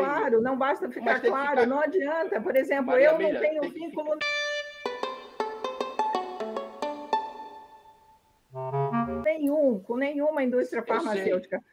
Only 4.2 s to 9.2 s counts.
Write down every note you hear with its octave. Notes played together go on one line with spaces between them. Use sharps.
D5
B4
C5
A4
C5
C5
A5
F#4
A3
C#5
D4
A5
C3
C#3
A#3
D#2